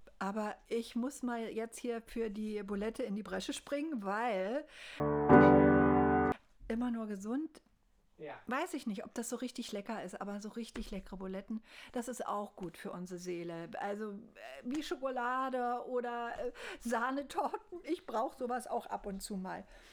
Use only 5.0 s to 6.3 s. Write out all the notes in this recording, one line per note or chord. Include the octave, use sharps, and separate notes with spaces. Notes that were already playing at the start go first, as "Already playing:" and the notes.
Already playing: D2 D3 A3
E2 D3 G3 B3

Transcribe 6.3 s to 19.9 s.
immer nur gesund ja. Weiß ich nicht, ob das so richtig lecker ist, aber so richtig leckere Buletten, das ist auch gut für unsere Seele. Also äh, wie Schokolade oder äh, Sahnetorten, ich brauche sowas auch ab und zu mal.